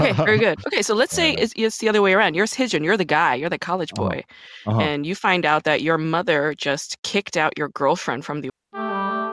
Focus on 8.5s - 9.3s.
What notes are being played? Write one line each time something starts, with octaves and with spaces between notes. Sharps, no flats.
A3 G4
G3
A3